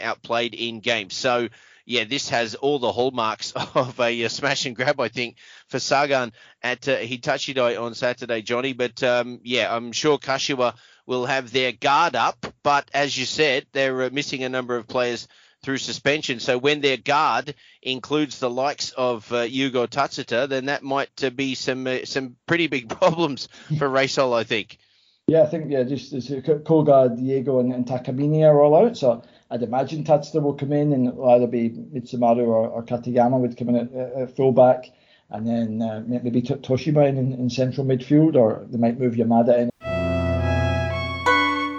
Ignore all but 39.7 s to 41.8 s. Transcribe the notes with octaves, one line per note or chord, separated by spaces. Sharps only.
F2 B2 E5
E5 G#5
C#6
D4 B4 C#6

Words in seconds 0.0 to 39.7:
outplayed in games. So yeah, this has all the hallmarks of a, a smash and grab, I think, for Sagan at uh, Hitachi Dai on Saturday, Johnny. But um, yeah, I'm sure Kashiwa will have their guard up. But as you said, they're uh, missing a number of players through suspension. So when their guard includes the likes of uh, Yugo Tatsuta, then that might uh, be some uh, some pretty big problems for Reysol, I think. Yeah, I think yeah, just Koga, Diego, and, and Takamine are all out. So I'd imagine Tatsuta will come in and it'll either be Mitsumaru or, or Katayama would come in at, at fullback. And then uh, maybe Toshima in, in, central midfield, or they might move Yamada in